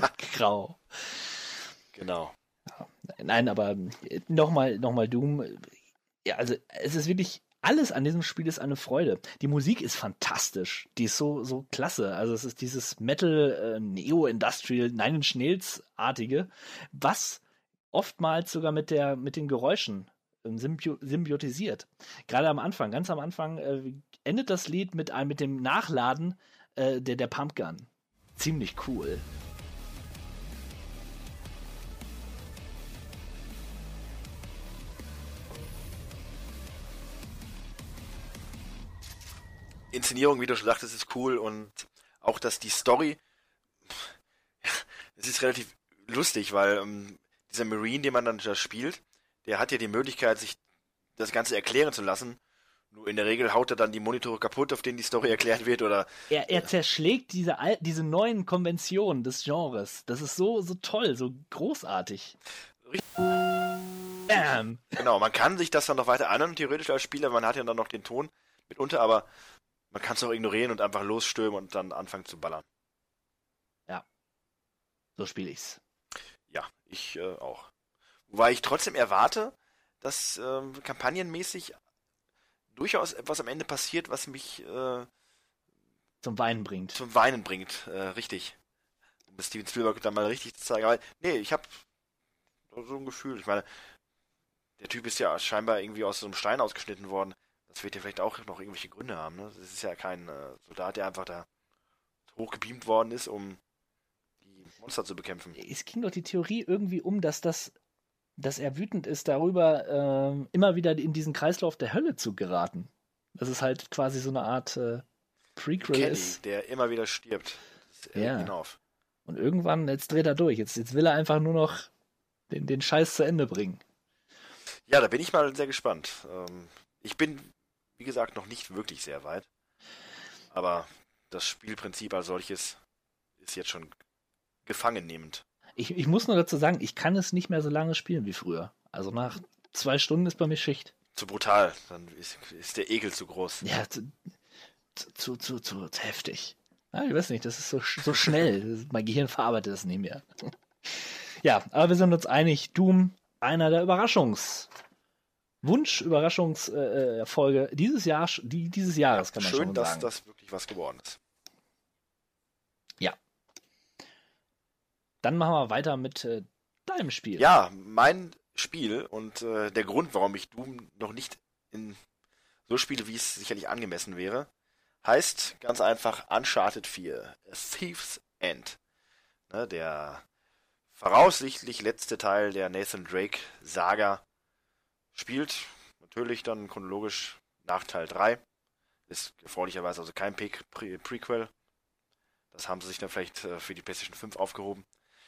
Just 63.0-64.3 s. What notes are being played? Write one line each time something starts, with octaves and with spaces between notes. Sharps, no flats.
F#3 F5